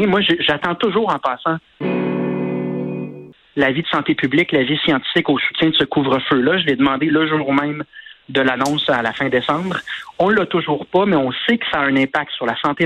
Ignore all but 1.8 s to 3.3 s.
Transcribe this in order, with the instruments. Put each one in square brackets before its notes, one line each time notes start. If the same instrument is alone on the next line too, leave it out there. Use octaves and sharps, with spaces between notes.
[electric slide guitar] D3 F#3 B3